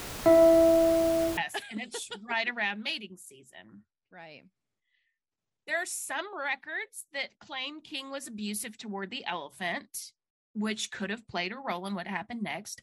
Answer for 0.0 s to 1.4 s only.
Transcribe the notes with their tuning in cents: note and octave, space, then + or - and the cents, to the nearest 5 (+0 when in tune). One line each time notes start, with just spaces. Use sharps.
E4 +0 E5 +0